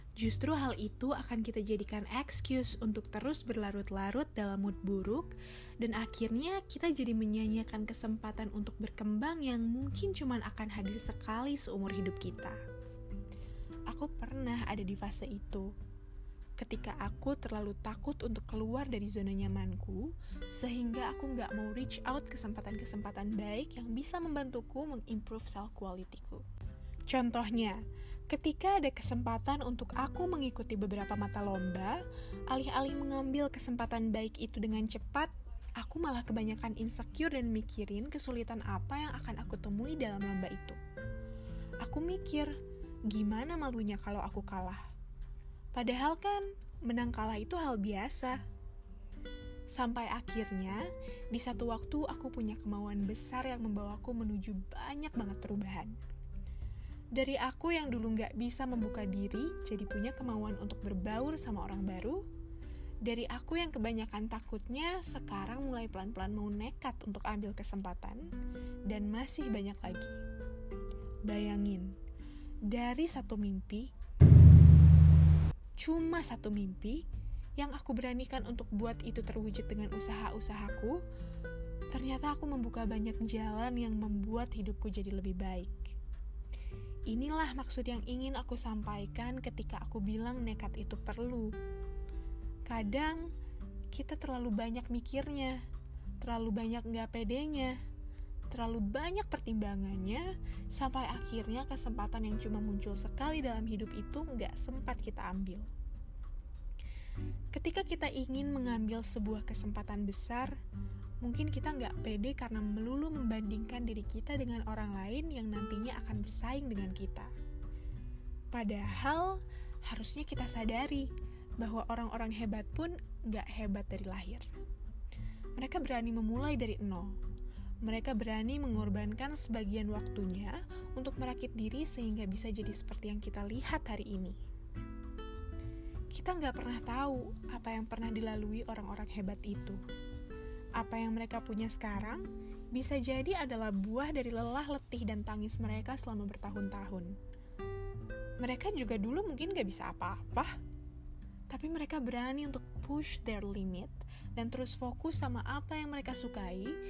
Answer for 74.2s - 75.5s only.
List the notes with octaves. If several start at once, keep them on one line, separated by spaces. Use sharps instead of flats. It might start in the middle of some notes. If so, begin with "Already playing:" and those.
E2 A2 C3 D#3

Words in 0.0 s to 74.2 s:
Justru hal itu akan kita jadikan excuse untuk terus berlarut-larut dalam mood buruk dan akhirnya kita jadi menyanyiakan kesempatan untuk berkembang yang mungkin cuma akan hadir sekali seumur hidup kita. Aku pernah ada di fase itu. Ketika aku terlalu takut untuk keluar dari zona nyamanku, sehingga aku nggak mau reach out kesempatan-kesempatan baik yang bisa membantuku mengimprove self qualityku. Contohnya, ketika ada kesempatan untuk aku mengikuti beberapa mata lomba, alih-alih mengambil kesempatan baik itu dengan cepat, aku malah kebanyakan insecure dan mikirin kesulitan apa yang akan aku temui dalam lomba itu. Aku mikir, gimana malunya kalau aku kalah? Padahal kan, menang kalah itu hal biasa. Sampai akhirnya, di satu waktu aku punya kemauan besar yang membawaku menuju banyak banget perubahan. Dari aku yang dulu nggak bisa membuka diri, jadi punya kemauan untuk berbaur sama orang baru. Dari aku yang kebanyakan takutnya, sekarang mulai pelan-pelan mau nekat untuk ambil kesempatan. Dan masih banyak lagi. Bayangin, dari satu mimpi,